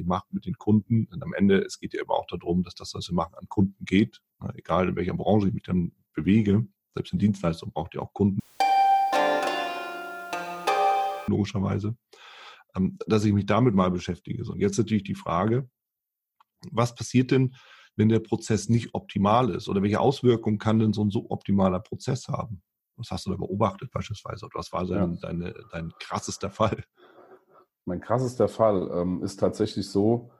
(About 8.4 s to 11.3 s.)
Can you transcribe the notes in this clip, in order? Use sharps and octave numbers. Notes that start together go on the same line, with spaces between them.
G5
D3 G3 C4 F4
F#3 F4
F3
G#4 C5 D5 G5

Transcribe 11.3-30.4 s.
logischerweise, ähm, dass ich mich damit mal beschäftige. So, und jetzt natürlich die Frage, was passiert denn, wenn der Prozess nicht optimal ist? Oder welche Auswirkungen kann denn so ein so optimaler Prozess haben? Was hast du da beobachtet beispielsweise? Oder was war dein, ja. deine, dein krassester Fall? Mein krassester Fall ähm, ist tatsächlich so,